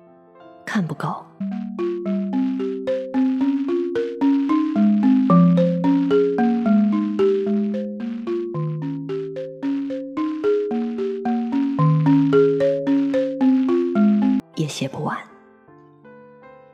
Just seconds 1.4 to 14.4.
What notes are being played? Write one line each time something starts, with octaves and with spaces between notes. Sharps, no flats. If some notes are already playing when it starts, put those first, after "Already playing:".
Already playing: G3
A#3
F4
G3
C4
G4
C5
C4
C#4
F4
A#4
C#4
D#4
G#3
C4
F3
C5
C#4
G#4
A#3
G#3
D#4
G4
G#3
C5
A#3
F4
D#3
C#4
G4
C5
C#4
C5
D#4
G#4
A#3
G4
A#3
C#4
D#3
C#4
G#4
C#5
C#4
C5
C4
F4
G#3
C4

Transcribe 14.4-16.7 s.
也写不完。